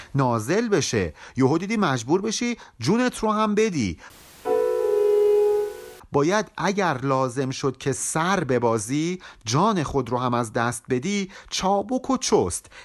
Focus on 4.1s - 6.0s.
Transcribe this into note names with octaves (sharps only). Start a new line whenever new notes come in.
F#4 A4 B4
G#4